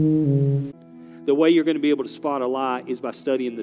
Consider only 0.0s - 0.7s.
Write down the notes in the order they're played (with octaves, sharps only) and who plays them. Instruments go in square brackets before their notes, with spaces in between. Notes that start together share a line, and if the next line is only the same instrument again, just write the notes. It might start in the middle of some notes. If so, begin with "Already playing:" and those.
Already playing: [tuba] D#3
C#3